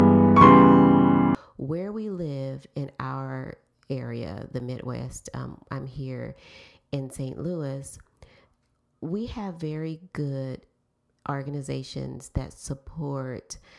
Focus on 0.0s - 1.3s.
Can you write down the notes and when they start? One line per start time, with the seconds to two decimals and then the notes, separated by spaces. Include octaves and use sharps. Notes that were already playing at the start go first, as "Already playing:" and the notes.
Already playing: G2 E3 G#3 B3
0.36 C#6
0.41 C#3 E3 G3 B3 C6